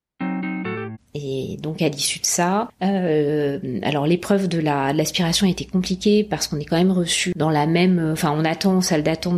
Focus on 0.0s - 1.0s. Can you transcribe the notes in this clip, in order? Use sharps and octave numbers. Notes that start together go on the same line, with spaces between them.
F#3 C4 D#4
C4 D#4
A2 F#4 A4
G4